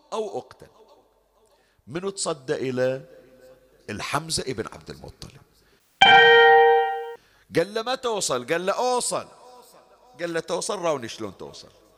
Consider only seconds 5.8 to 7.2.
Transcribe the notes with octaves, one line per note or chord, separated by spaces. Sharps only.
A#4 G5